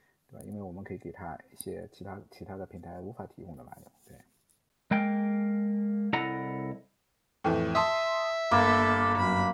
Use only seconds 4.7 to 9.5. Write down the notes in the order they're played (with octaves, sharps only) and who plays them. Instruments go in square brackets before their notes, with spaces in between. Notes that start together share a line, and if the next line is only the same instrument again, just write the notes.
[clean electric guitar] G#3 A#3 G5
C2 E4 A4 D#5 F#5 A#5
[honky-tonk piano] F2 A2 E3
[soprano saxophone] E5 [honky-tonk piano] A5 C6 D#6
[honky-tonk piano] G1 [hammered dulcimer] A#3 [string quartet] A4 B5
[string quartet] F#2 B5